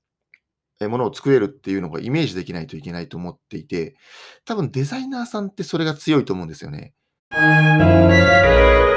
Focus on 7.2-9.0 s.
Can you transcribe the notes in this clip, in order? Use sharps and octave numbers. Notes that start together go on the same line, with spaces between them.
D#3 G#5
F#2 F3 E4 F5
C#5 F5 B6
A#1 G#4 A#4 B4 D#5